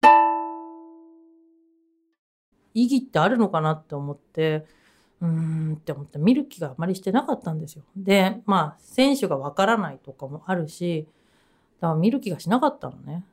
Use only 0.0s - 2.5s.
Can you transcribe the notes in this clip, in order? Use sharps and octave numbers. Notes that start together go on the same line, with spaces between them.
E4 D5 A5 B5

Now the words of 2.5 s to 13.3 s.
意義ってあるのかなって思って、うーんって思って見る気があまりしてなかったんですよ。で、まあ、選手がわからないとかもあるし、だから見る気がしなかったのね。